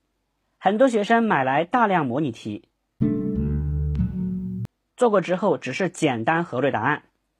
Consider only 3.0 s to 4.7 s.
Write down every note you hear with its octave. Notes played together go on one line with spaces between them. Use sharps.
C3 G3 A3 D4
D2
A#2 F#3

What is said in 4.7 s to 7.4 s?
做过之后，只是简单核对答案，